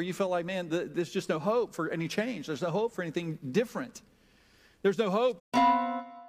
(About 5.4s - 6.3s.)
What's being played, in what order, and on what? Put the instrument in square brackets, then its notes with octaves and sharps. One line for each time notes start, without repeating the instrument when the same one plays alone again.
[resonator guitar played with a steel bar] B3 C4 F5